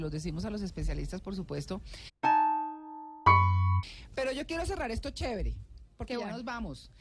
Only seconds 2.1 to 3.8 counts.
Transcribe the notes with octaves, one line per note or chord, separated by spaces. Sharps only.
D#4 G#5 A5
F#2 B5 C#6 C#7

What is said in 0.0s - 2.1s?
los decimos a los especialistas, por supuesto.